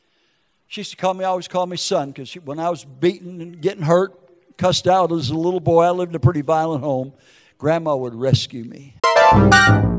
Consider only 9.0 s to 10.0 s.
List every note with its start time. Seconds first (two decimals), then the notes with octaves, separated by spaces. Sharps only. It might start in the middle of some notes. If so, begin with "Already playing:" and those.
9.04 A#4 E5 C6
9.15 B4 C5 D5 E5 F5 A5
9.32 C2 G#2 G3
9.51 G5 D6 F6 F#6 A#6
9.67 A1 G#2
9.82 A#1